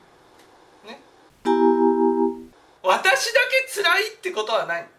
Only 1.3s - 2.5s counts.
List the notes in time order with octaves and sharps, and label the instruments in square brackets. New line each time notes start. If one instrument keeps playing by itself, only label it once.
[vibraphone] B3 E4 G4 G#5 A#5